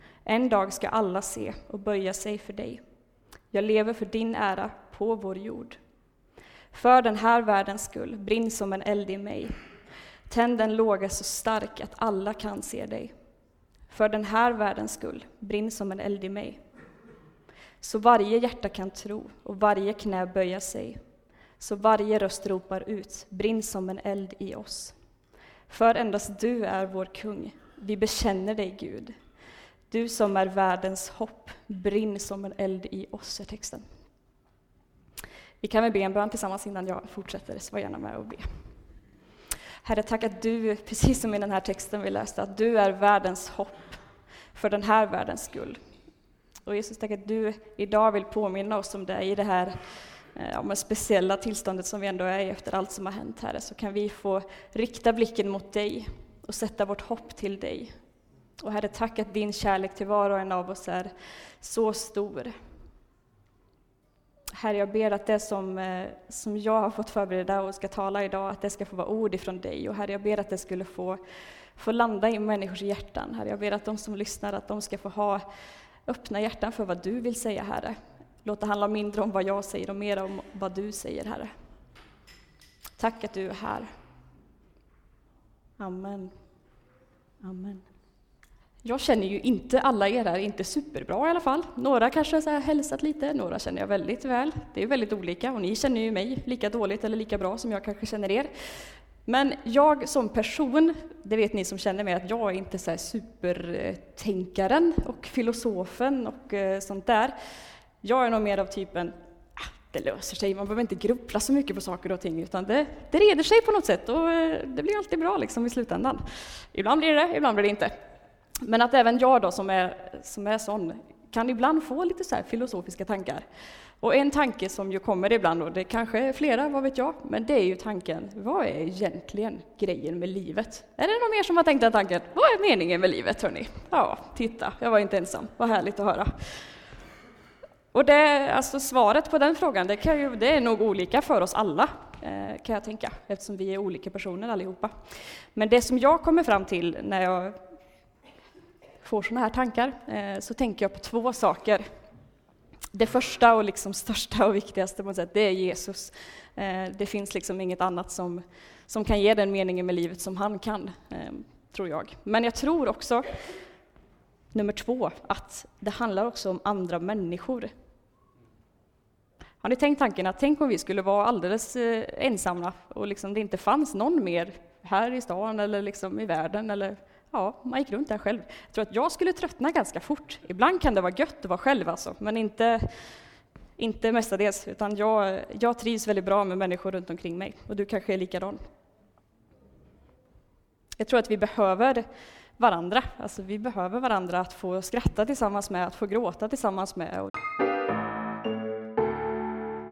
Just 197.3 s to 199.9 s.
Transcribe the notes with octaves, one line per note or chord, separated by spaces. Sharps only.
D#6 C7
A#3 D4 G4 B4 F5
A1
A2 C#5 F7
D2 A2 A4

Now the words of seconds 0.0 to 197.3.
En dag ska alla se och böja sig för dig. Jag lever för din ära på vår jord. För den här världens skull, brinn som en eld i mig. Tänd en låga så stark att alla kan se dig. För den här världens skull, brinn som en eld i mig så varje hjärta kan tro och varje knä böja sig, så varje röst ropar ut, brinn som en eld i oss. För endast du är vår kung, vi bekänner dig Gud. Du som är världens hopp, brinn som en eld i oss, är texten. Vi kan väl be en bön tillsammans innan jag fortsätter, så var gärna med och be. Herre, tack att du, precis som i den här texten vi läste, att du är världens hopp för den här världens skull. Och Jesus, tack att du idag vill påminna oss om det i det här eh, om speciella tillståndet som vi ändå är i efter allt som har hänt, Herre, så kan vi få rikta blicken mot dig och sätta vårt hopp till dig. Och Herre, tack att din kärlek till var och en av oss är så stor. Herre, jag ber att det som, eh, som jag har fått förbereda och ska tala idag, att det ska få vara ord ifrån dig. Och Herre, jag ber att det skulle få, få landa i människors hjärtan. Herre, jag ber att de som lyssnar, att de ska få ha Öppna hjärtan för vad du vill säga, Herre. Låt det handla mindre om vad jag säger och mer om vad du säger, Herre. Tack att du är här. Amen. Amen. Jag känner ju inte alla er här, inte superbra i alla fall. Några kanske har hälsat lite, några känner jag väldigt väl. Det är väldigt olika och ni känner ju mig lika dåligt eller lika bra som jag kanske känner er. Men jag som person, det vet ni som känner mig, att jag är inte så supertänkaren och filosofen och eh, sånt där. Jag är nog mer av typen, ah, det löser sig, man behöver inte grubbla så mycket på saker och ting, utan det, det reder sig på något sätt och eh, det blir alltid bra liksom i slutändan. Ibland blir det, ibland blir det inte. Men att även jag då som är, som är sån, kan ibland få lite så filosofiska tankar. Och en tanke som ju kommer ibland, och det kanske är flera, vad vet jag, men det är ju tanken, vad är egentligen grejen med livet? Är det någon mer som har tänkt den tanken? Vad är meningen med livet, hörni? Ja, titta, jag var inte ensam, vad härligt att höra. Och det, alltså svaret på den frågan, det, kan ju, det är nog olika för oss alla, eh, kan jag tänka, eftersom vi är olika personer allihopa. Men det som jag kommer fram till när jag får sådana här tankar, eh, så tänker jag på två saker det första och liksom största och viktigaste på något sätt, det är Jesus. Eh, det finns liksom inget annat som, som kan ge den meningen med livet som han kan, eh, tror jag. Men jag tror också, nummer två, att det handlar också om andra människor. Har ni tänkt tanken att tänk om vi skulle vara alldeles eh, ensamma och liksom det inte fanns någon mer här i stan eller liksom i världen eller ja, man gick runt där själv. Jag tror att jag skulle tröttna ganska fort. Ibland kan det vara gött att vara själv alltså, men inte, inte mestadels, utan jag, jag trivs väldigt bra med människor runt omkring mig och du kanske är likadan. Jag tror att vi behöver varandra. Alltså vi behöver varandra att få skratta tillsammans med, att få gråta tillsammans med och